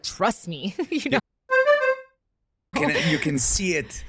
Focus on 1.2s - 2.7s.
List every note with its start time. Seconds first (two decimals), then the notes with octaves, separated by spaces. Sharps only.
1.51 C5
1.66 D5
1.80 C5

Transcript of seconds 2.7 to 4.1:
You can you can see it.